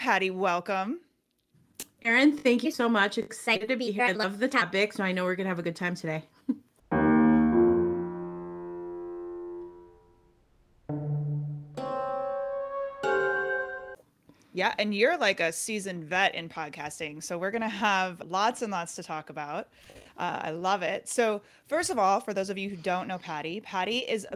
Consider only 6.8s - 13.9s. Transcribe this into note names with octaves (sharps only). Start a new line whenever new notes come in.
D#2
F2
D3
C4 C#5
G4 A4 C5 F#5 G#5